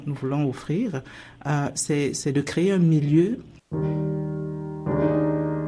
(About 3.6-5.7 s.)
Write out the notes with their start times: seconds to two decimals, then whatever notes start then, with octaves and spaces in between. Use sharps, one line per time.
3.71 D#2 D#3 G3
4.86 D#2 D#3 G#3 D4
5.02 D#4